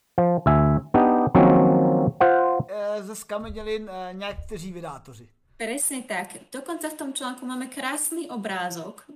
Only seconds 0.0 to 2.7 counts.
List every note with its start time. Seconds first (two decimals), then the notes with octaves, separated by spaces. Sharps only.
0.18 F3
0.46 D2 E5 G#5
0.94 B3 D4 D#4 G4
1.35 D#3 F3 F#3 A#3 C4 C#4
2.20 F4 C5 F#5